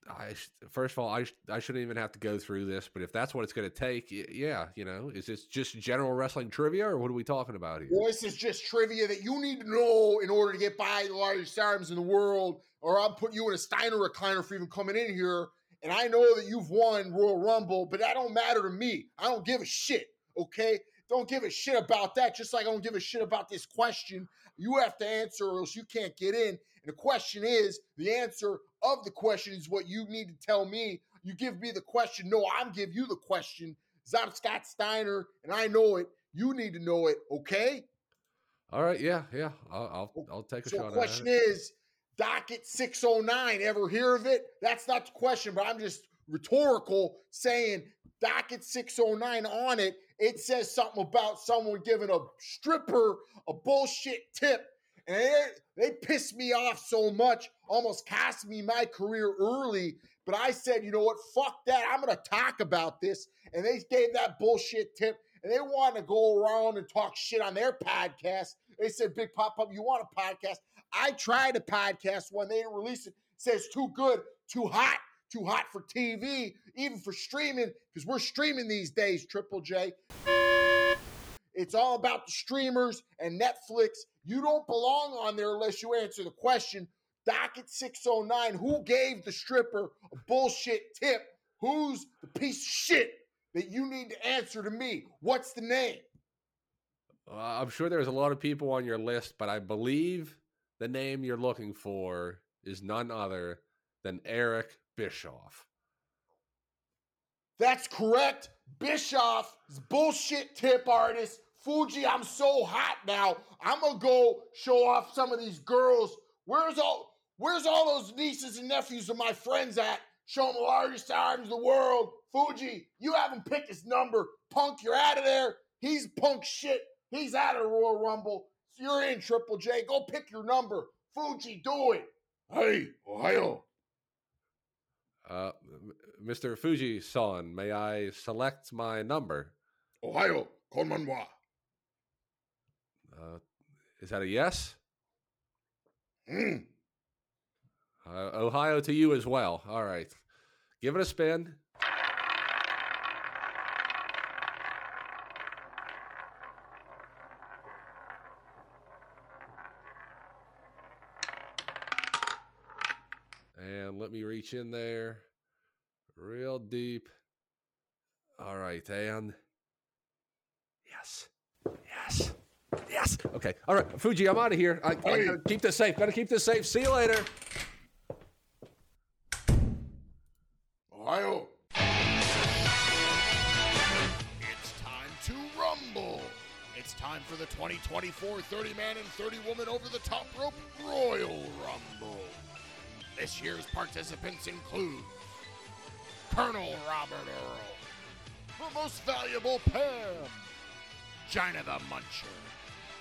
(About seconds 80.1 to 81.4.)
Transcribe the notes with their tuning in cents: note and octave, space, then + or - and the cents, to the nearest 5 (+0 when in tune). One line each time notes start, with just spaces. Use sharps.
F4 +0 C#5 +30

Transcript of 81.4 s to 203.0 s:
It's all about the streamers and Netflix. You don't belong on there unless you answer the question. Docket 609, who gave the stripper a bullshit tip? Who's the piece of shit that you need to answer to me? What's the name? Uh, I'm sure there's a lot of people on your list, but I believe the name you're looking for is none other than Eric Bischoff. That's correct. Bischoff is bullshit tip artist. Fuji, I'm so hot now. I'm gonna go show off some of these girls. Where's all where's all those nieces and nephews of my friends at? Show them the largest arms in the world. Fuji, you haven't picked his number. Punk, you're out of there. He's punk shit. He's out of Royal Rumble. You're in Triple J. Go pick your number. Fuji, do it. Hey, Ohio. Uh, Mr. Fuji san, may I select my number? Ohio, konbanwa. Uh, is that a yes? Mm. Uh, Ohio to you as well. All right. Give it a spin. And let me reach in there real deep. All right. And yes. Yes. Yes. Okay. All right. Fuji, I'm out of here. I, I gotta keep this safe. Gotta keep this safe. See you later. Ohio. It's time to rumble. It's time for the 2024 30 man and 30 woman over the top rope Royal Rumble. This year's participants include Colonel Robert Earl, the most valuable Pam, China the Muncher,